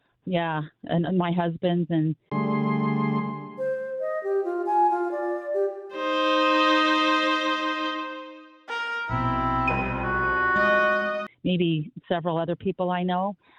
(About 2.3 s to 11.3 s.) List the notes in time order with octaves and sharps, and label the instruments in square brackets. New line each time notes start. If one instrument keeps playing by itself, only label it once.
[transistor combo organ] D3 G3 A3 G#4 C6
[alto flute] C5
D#5
G4
F4
G#5
F4
D5
G4
[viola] D#4 C5
[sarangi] A#4
[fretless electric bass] A#1 B2 [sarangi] C4 [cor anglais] E4
[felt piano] C2 F2 D#7
[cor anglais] F#4
[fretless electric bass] G#3 [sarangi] D#5